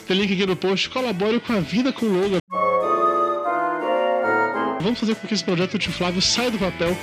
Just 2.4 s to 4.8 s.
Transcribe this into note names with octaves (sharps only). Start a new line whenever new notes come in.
G#2 F#3 C#6
E2 A3 F4 D5 D#6
E3 A#3 D4 D#4 F4
A#3 C4 F#4 D5 F5 A#5
D2 A2 B3 F#5 A#5 F6
E2 A2 A3 C4 G#4 C6